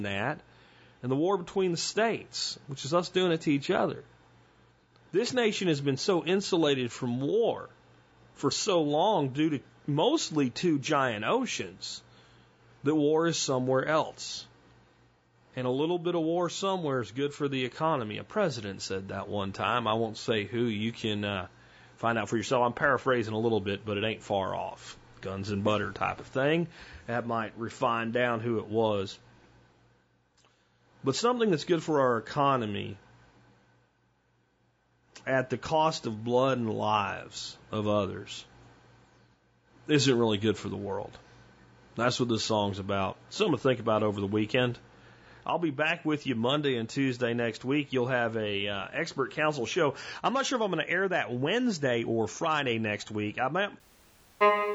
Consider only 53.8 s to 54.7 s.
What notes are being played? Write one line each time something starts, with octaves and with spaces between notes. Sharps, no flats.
G#3